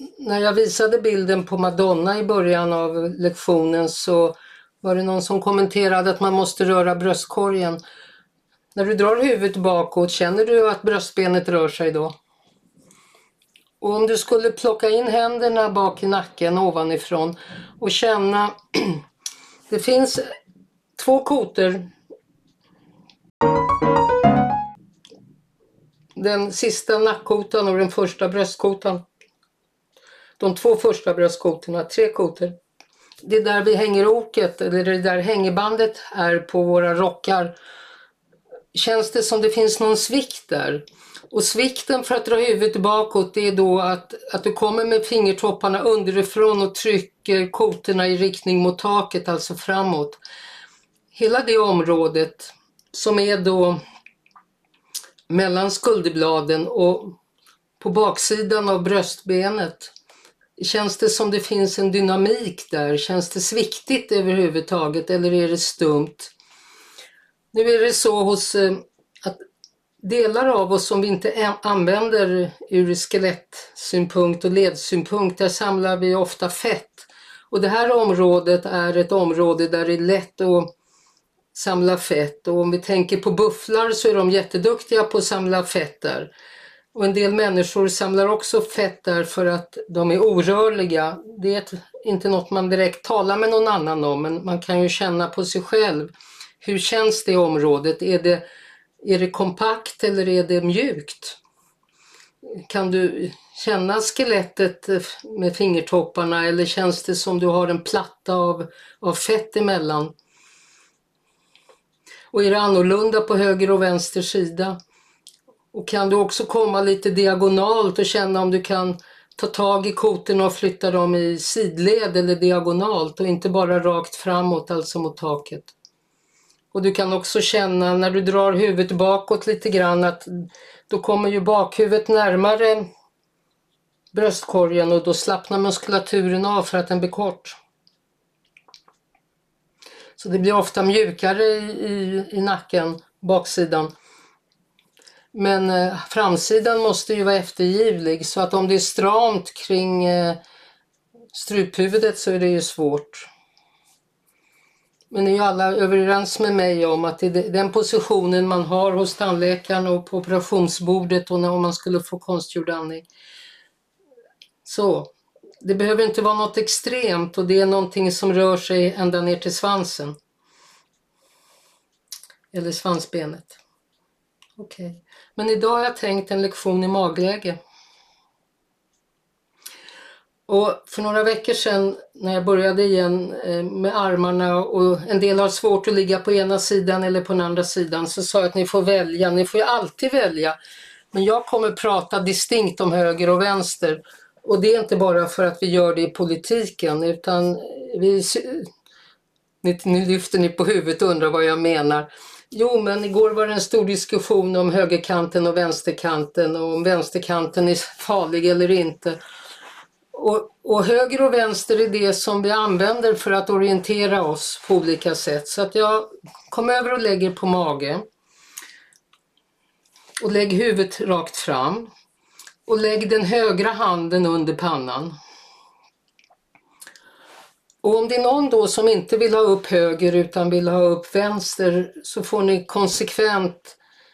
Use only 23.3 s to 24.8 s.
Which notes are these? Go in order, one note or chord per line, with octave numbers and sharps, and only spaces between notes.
D#3 A#3 C#4 A#5
B5
C#6
D#3 A#3 C#4 B5
A#5
B4
C#3 G#3 B3 F5
F#5
G#5